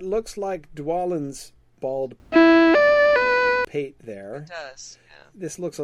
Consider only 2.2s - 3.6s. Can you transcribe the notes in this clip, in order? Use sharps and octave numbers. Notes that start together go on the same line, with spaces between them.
E4
D5
B4